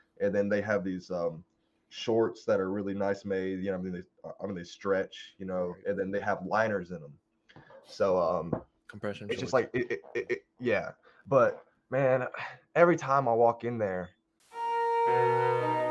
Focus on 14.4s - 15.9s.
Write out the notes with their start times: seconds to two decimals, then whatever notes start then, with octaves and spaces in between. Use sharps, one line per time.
14.53 A#4
15.06 B2
15.60 D#4